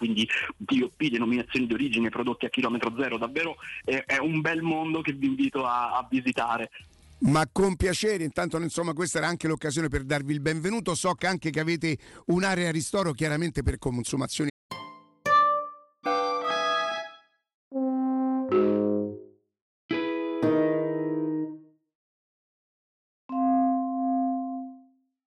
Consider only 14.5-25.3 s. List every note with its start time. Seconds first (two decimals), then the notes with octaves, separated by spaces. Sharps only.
14.71 C6
15.26 D5
16.06 D4 B4 F5 G5 D6
16.44 E5 G#5 D#6
17.74 C4
18.52 G#2 F#4
19.91 E4 G#4 B4
20.42 D#3 D#4
23.29 C4 F5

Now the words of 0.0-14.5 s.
quindi DOP, denominazioni di origine, prodotti a chilometro zero, davvero è, è un bel mondo che vi invito a, a visitare. Ma con piacere, intanto insomma questa era anche l'occasione per darvi il benvenuto, so che anche che avete un'area ristoro chiaramente per consumazioni